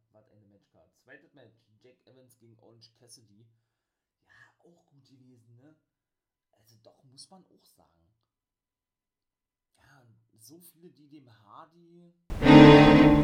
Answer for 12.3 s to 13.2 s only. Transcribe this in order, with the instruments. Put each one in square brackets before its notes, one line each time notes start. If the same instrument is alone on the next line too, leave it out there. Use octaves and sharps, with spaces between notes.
[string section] D3 D#3 A3 C4 D4 D#4